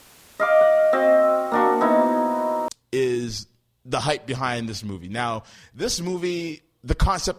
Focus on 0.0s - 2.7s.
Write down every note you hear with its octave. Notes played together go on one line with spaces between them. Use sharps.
D#5 F5 D6
F#5
C4 F#4 D#5
A#3 D4 F#4
B3 D#4 E4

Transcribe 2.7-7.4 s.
is the hype behind this movie. Now, this movie, the concept